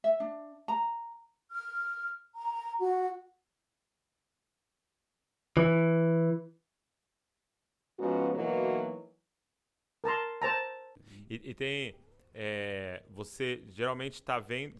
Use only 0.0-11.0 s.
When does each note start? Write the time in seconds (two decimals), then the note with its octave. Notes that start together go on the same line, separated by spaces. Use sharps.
0.04 E5
0.20 D4
0.68 A#5
1.51 F6
2.36 A#5
2.80 F#4
5.57 E3
8.00 G#2 F3 B3 C#4 F#4
8.34 B2 E3 F#3 A#3 D#4 F#4
10.04 A#4 A5 A#5 C6
10.42 C5 A5 A#5